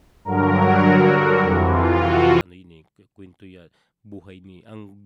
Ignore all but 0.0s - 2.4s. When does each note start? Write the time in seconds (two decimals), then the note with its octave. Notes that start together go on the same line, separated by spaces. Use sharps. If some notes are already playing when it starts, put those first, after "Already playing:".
0.25 G2 D3 F#3 A#4
0.54 F#4
1.43 F2 C3 E3
1.71 F4
2.01 F#4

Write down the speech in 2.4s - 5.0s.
ano yun eh, kwento ya, buhay ni, ang